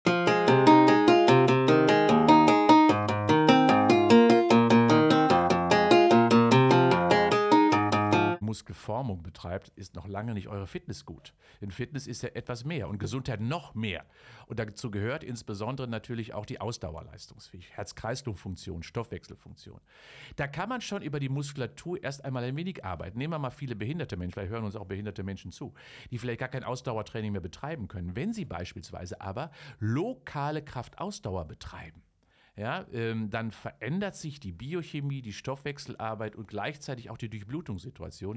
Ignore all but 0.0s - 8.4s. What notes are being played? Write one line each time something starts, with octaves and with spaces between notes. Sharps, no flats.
F3
G#3
C3
D#4
G#3
F4
C3
C3
D#3
G#3
D#2
D#4
G#3
D#4
G#2
G#2
D#3
C4
G#2
F4
A#3
F4
A#2
A#2
D#3
C4
F2
F2
G#3
F4
A#2
A#2
C3
F3
F2
G#3
G#3
D#4
G#2
G#2
F3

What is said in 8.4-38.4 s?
Muskelformung betreibt, ist noch lange nicht eure Fitness gut. Denn Fitness ist ja etwas mehr und Gesundheit noch mehr. Und dazu gehört insbesondere natürlich auch die Ausdauerleistungsfähigkeit, Herz-Kreislauf-Funktion, Stoffwechselfunktion. Da kann man schon über die Muskulatur erst einmal ein wenig arbeiten. Nehmen wir mal viele behinderte Menschen, vielleicht hören uns auch behinderte Menschen zu, die vielleicht gar kein Aus Ausdauertraining mehr betreiben können. Wenn Sie beispielsweise aber lokale Kraftausdauer betreiben, ja, ähm, dann verändert sich die Biochemie, die Stoffwechselarbeit und gleichzeitig auch die Durchblutungssituation.